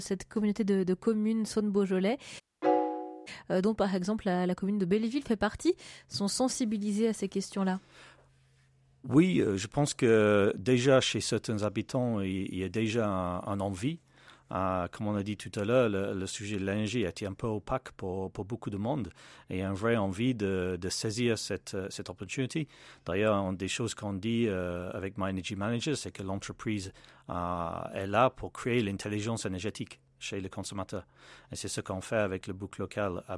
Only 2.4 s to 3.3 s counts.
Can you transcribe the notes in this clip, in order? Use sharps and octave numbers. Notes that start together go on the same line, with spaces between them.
D#4 F#4 B4 C#5 F#5 G#5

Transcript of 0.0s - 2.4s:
cette communauté de, communes Saône-Beaujolais,